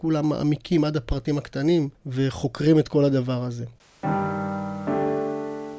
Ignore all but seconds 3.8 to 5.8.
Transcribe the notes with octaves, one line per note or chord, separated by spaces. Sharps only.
G2 D#3 G3
D3 A3 D4 G4